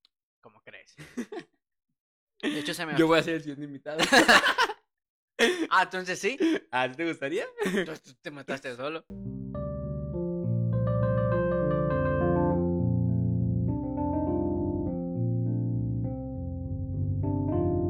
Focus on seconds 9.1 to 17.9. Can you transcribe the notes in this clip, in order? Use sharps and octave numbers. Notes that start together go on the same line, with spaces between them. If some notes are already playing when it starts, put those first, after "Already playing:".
Already playing: A#1 G3 A#4
C3
D2 D5
D2
F3
A#2
C2 C5
D5
C2 C5
D5
F3 C5
D5
D3
D5
F2 C5
C5
F2 F4
D4
F3 C4
A#2
A3
C2
C3 D4
C4
F2 D4
D#4
G3 F4
G1 D4
F3 C4
A#2
A3 D4
C2
C3 C4
F2
G1
G1
C3 D4
D#4
F2 F4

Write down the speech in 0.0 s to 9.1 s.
¿Cómo crees? De hecho se me Yo voy a ser el siguiente invitado. Ah, entonces sí. ¿A ti te gustaría? Entonces tú te mataste solo.